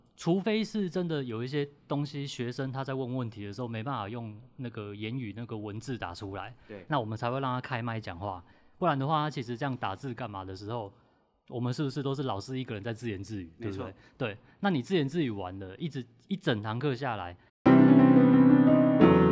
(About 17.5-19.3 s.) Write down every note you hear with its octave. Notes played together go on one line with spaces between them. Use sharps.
C3 E3 G3 C4
D4
C#4
C4
B3
C4
D4
D#4
E2 C#3 F#3 A3